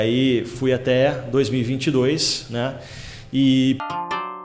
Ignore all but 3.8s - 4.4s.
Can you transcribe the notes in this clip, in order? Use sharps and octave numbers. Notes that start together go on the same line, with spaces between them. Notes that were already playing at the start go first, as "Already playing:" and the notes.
Already playing: D4 D#5 F5
F3
F#3 C5 D5